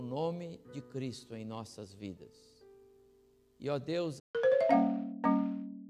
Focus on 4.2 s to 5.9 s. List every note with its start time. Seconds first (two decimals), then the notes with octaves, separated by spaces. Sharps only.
4.35 A#4
4.43 C5
4.52 C#5
4.61 E5
4.69 G3 A#3 C#4 F5
5.24 G3 A#3 C#4